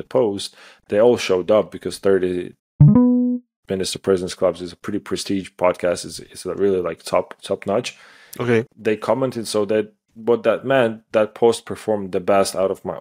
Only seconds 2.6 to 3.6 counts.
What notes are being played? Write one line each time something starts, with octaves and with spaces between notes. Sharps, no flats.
D3
G#3
B3